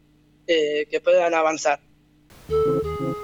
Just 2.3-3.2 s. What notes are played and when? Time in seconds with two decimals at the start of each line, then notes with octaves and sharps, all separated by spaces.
2.49 D#2 A4
2.65 C#3 E3 C4
2.82 D#2 G#4
2.99 C#3 E3 C4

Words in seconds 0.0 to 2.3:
eh, que puedan avanzar.